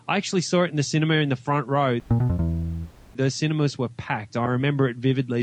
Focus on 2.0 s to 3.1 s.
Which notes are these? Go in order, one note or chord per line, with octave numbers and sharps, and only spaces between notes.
A#2
B2
F2
E2